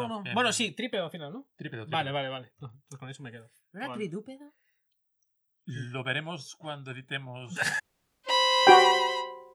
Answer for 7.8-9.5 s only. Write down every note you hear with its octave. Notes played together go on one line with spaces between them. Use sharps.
C5 B5
F#4 G4 G5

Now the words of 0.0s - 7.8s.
No, no. bien, Bueno, bien. sí, trípedo al final, ¿no? Trípedo, Vale, trípedo. vale, vale. No, Entonces con eso me quedo. ¿No era tridúpedo? Lo veremos cuando editemos